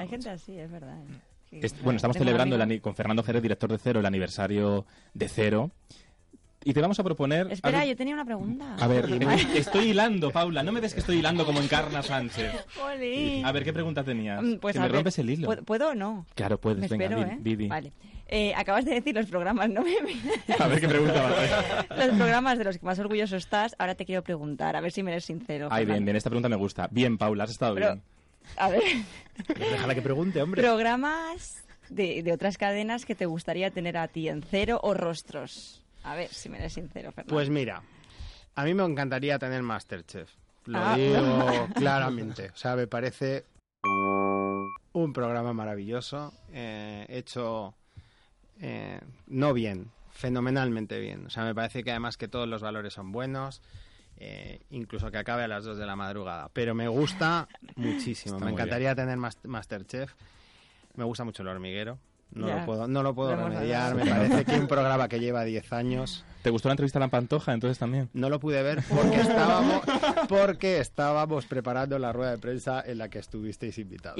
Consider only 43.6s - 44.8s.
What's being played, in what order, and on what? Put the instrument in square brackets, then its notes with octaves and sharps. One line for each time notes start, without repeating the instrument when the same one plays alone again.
[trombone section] G2 [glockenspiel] C#6 D7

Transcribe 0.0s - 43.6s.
Hay mucho. gente así, es verdad. ¿eh? Sí. Bueno, estamos celebrando el con Fernando Jerez, director de Cero, el aniversario de Cero. Y te vamos a proponer... Espera, a ver, yo tenía una pregunta. a ver, estoy hilando, Paula. No me des que estoy hilando como Encarna Sánchez. Jolín. A ver, ¿qué pregunta tenías? Mm, Pues que a me ver, rompes el hilo. ¿puedo, o no? Claro, puedes. Me Venga, espero, ¿eh? Vale. Eh, acabas de decir los programas, ¿no? A ver qué pregunta va a hacer. los programas de los que más orgulloso estás. Ahora te quiero preguntar, a ver si me eres sincero. Ay, bien, bien. Esta pregunta me gusta. Bien, Paula, has estado Pero- bien. A ver, Déjala que pregunte, hombre. programas de, de otras cadenas que te gustaría tener a ti en cero o rostros. A ver si me eres sincero, Fernando. Pues mira, a mí me encantaría tener Masterchef. Lo Ah. digo claramente. O sea, me parece